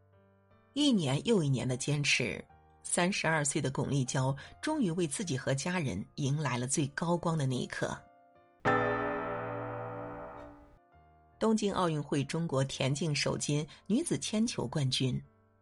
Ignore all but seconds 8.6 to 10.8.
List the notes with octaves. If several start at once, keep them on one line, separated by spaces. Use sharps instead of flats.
A#1 B3 G#4 G5 E6 A6